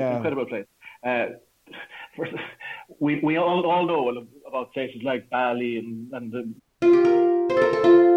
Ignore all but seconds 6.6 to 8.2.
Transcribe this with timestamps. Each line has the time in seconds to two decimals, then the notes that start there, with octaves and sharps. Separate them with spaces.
6.82 F4
6.93 G4
7.05 A#4
7.50 C5
7.57 A4 A#4
7.73 A4
7.84 F4